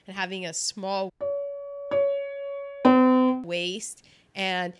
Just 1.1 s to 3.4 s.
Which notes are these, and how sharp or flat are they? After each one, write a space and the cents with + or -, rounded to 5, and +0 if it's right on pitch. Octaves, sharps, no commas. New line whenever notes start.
C#5 +35
C#5 +15
C4 -40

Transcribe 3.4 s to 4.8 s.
waist. And